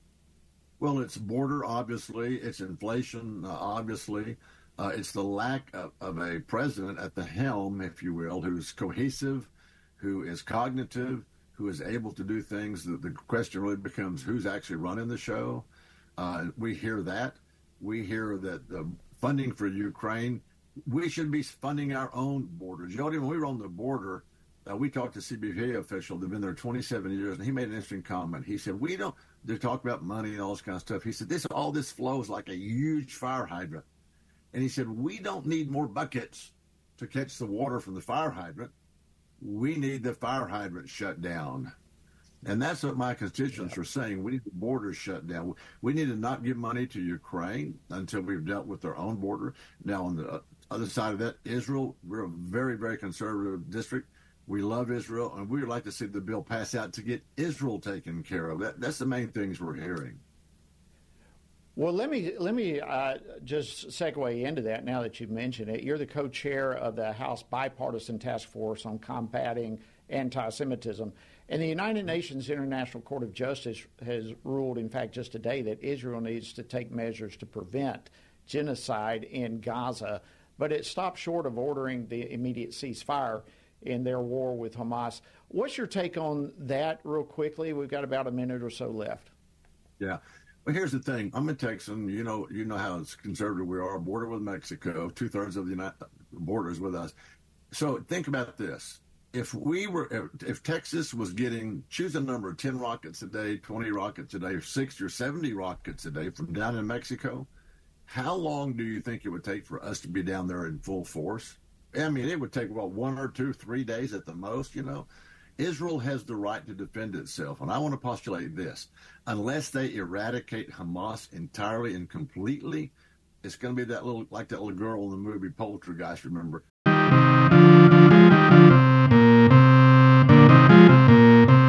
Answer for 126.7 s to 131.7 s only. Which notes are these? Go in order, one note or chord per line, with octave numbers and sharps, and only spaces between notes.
D#3 G3
C3 D#3
D3 F3
D3 F3
F3 G#3
D#3 G3
D3 F3
C3
A#2
C3
A#2 D3
C3 D#3
F3 G#3
C3
A#2
C3